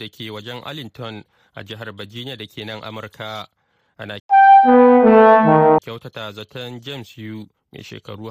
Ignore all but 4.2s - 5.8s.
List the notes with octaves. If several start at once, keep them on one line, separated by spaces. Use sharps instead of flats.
G5
B3
A3
D#3